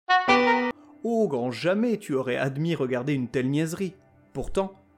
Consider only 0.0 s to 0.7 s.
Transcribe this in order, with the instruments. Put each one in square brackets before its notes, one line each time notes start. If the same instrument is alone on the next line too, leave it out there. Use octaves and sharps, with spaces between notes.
[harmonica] F#4
[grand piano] B3 B4 [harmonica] G4
[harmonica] A#4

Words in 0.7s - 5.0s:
Oh, grand jamais tu aurais admis regarder une telle niaiserie. Pourtant,